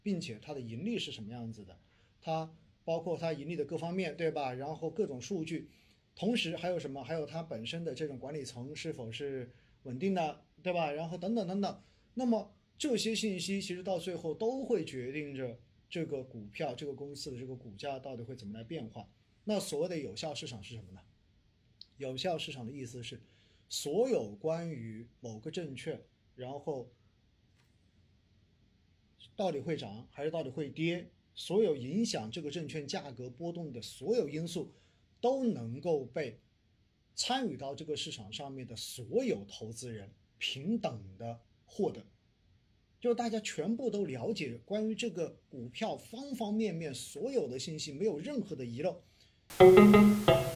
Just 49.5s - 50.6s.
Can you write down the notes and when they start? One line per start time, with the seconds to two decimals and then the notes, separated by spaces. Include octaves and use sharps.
49.60 F#3
49.77 G#3
49.94 G#3
50.28 E3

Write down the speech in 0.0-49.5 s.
并且它的盈利是什么样子的？它包括它盈利的各方面，对吧？然后各种数据，同时还有什么？还有它本身的这种管理层是否是稳定的，对吧？然后等等等等。那么这些信息其实到最后都会决定着。这个股票，这个公司的这个股价到底会怎么来变化？那所谓的有效市场是什么呢？有效市场的意思是，所有关于某个证券，然后到底会涨还是到底会跌，所有影响这个证券价格波动的所有因素，都能够被参与到这个市场上面的所有投资人平等的获得。就是大家全部都了解关于这个股票方方面面所有的信息，没有任何的遗漏，